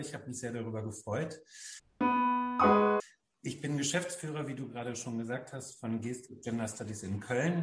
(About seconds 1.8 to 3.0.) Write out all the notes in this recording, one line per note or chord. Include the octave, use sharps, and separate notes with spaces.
B3
G#3 B4 F#5 C#6 D#6